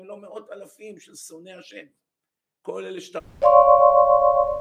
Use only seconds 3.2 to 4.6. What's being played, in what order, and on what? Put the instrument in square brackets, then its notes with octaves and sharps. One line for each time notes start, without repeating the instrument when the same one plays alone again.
[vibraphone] C#5 D5 F5 C6 C#6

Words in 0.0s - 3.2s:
לא מאות אלפים של שונאי השם. כל אלה שאתה